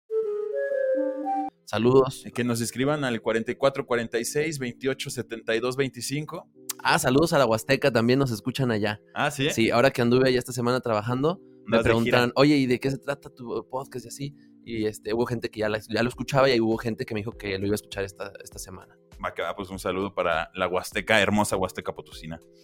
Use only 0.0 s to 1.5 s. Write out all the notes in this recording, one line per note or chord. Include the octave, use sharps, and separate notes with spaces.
A4
G#4
C#5
C5
D4
G5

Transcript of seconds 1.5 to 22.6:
Saludos. Que nos escriban al 44 46 28 72 25. Ah, saludos a la Huasteca, también nos escuchan allá. Ah, sí. Sí, ahora que anduve allá esta semana trabajando, me gira. oye, ¿y de qué se trata tu podcast y así? Y este, hubo gente que ya, la- ya lo escuchaba y hubo gente que me dijo que lo iba a escuchar esta, esta semana. Va que va, pues un saludo para la Huasteca, hermosa Huasteca Potosina.